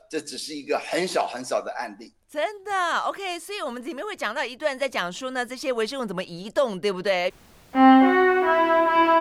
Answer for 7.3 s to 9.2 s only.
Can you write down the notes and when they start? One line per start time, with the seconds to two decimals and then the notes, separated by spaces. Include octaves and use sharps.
7.74 C4
8.04 F#4
8.45 E4
8.88 E4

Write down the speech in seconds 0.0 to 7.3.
这只是一个很小很小的案例。真的，OK。所以我们里面会讲到一段，在讲说呢，这些微生物怎么移动，对不对？